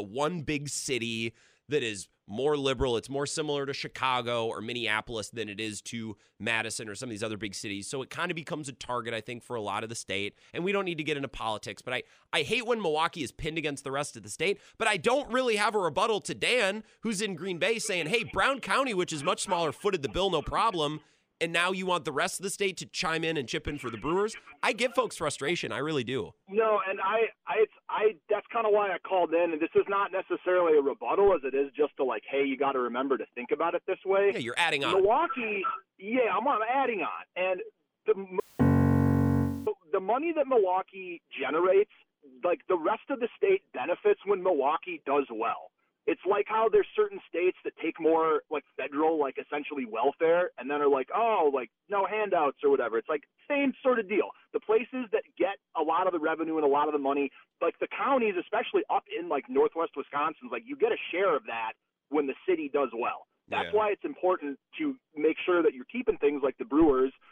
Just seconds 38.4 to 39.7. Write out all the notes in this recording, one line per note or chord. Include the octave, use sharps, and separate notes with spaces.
F#1